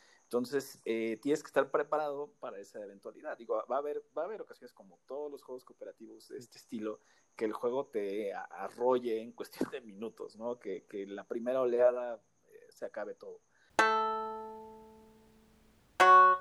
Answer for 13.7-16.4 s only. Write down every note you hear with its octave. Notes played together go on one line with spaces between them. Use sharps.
A3 A4
F#3 F#4